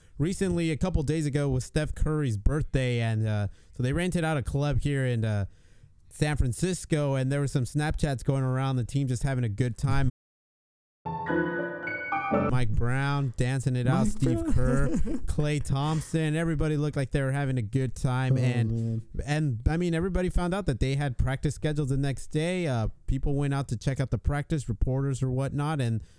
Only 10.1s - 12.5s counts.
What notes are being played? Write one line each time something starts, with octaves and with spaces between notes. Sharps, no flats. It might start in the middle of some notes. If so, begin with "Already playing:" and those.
E2 A5
F3 D#4 B4 F#6 G#6 A#6
D5
F#6 C#7
G5 D6 D#6
F1 G2 A3 D5 E6